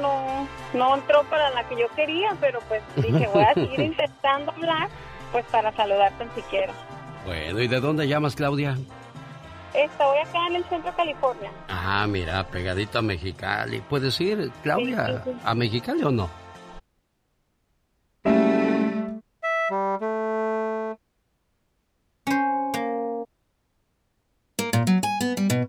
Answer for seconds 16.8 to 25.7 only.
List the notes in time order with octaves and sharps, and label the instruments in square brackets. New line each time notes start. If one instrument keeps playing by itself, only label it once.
[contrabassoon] F#1 [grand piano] G3 E5 [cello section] A3
[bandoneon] E5
G3
A3
[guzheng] C#4 C5
A#3
[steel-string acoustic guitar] A#3
A#2
F#3
G#5
B3
G3
B2